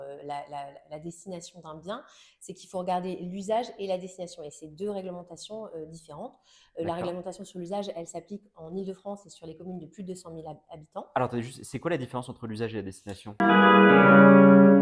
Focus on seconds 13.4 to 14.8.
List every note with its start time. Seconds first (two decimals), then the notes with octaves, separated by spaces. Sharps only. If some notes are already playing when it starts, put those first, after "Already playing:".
Already playing: G3 A#3 E4
13.49 G#4 B4
13.89 C#3 G3 C#4